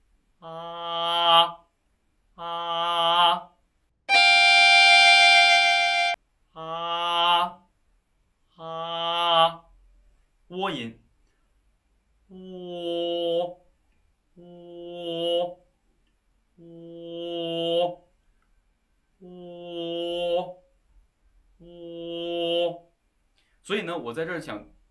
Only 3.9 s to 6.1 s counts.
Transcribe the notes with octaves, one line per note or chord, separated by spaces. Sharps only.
F5 G5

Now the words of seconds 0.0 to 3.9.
啊啊